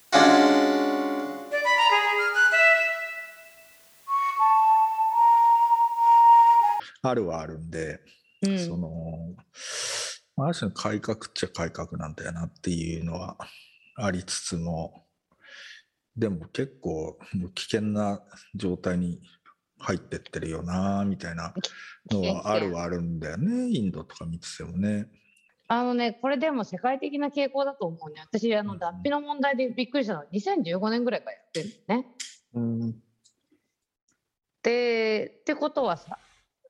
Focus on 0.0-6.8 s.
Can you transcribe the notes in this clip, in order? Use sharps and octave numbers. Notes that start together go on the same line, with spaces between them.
G#3 C#4 D4 F4 F#4
D5
B5
A#5
G#4
F6
F#6
E5
C#6
A5
A#5
A#5
G#5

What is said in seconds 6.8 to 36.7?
あるはあるんで、うん、その、ある種の改革っちゃ改革なんだよなっていうのはありつつも、でも結構危険な状態に入ってってるよなみたいなのはあるはあるんだよね、インドとか見ててもね。あのね、これでも世界的な傾向だと思うね。私、あの、脱皮の問題でびっくりしたのは2015年ぐらいからやってるんだよね。うん、で、ってことはさ、